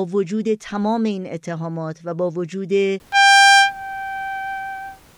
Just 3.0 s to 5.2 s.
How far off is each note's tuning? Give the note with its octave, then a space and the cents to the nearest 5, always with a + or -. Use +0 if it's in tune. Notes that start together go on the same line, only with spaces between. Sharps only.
G5 +20
G5 -15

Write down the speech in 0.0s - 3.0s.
وجود تمام این اتهامات و با وجود